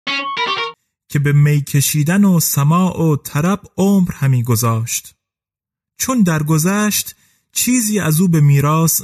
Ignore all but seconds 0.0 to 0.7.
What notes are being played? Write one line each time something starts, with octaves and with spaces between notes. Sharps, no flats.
C#4
C#6
A#4 B5
G4 C#6
A#4 C#6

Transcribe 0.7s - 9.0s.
که به می کشیدن و سماع و طرب عمر همی گذاشت. چون درگذشت چیزی از او به میراث